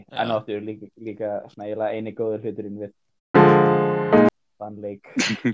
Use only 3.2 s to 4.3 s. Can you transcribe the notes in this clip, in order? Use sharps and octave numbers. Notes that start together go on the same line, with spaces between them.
D3 F3 G#3
A#2 G#3 D#4